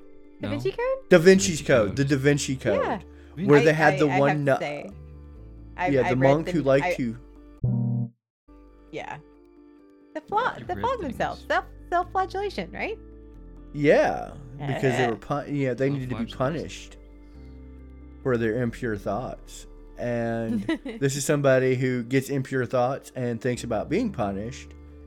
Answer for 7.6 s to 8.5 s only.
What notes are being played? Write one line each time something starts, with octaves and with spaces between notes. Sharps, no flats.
B2 G3 A#3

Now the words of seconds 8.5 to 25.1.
Yeah. The flog, I've the read flog things. themselves. Self self flagellation, right? Yeah, because they were pun- yeah they needed to be punished for their impure thoughts, and this is somebody who gets impure thoughts and thinks about being punished,